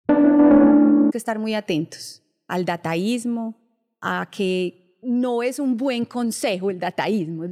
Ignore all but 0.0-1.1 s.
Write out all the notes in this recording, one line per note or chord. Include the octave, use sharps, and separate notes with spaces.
B3 D4
C#4 E4
B3 D4
A3 C#4